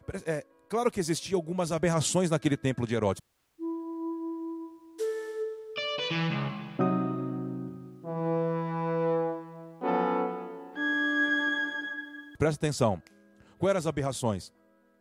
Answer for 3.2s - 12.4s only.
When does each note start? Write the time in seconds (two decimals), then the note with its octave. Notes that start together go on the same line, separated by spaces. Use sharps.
3.59 E4
4.99 A4
5.78 D5
6.00 B4
6.11 E3
6.31 C#2
6.79 C3 F#3 C4 D#4 F#4 D#6
8.05 E3
9.82 F3 F#3 B3 C#4 A4
10.75 D4 G#6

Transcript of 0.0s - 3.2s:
É, claro que existiam algumas aberrações naquele templo de Herodes.